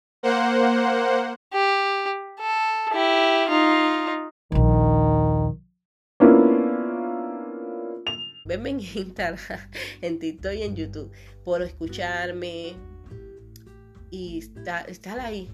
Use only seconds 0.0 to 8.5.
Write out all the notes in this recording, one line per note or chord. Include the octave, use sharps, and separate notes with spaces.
A#3 C5 F#5
G4
A4
E4 G4
D#4 F4
A#1 D#2 D#3
A#3 B3 C#4 D4 E4 F4
F7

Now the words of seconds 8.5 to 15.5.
verme en Instagram, en TikTok y en YouTube, por escucharme. Y estar, estar ahí,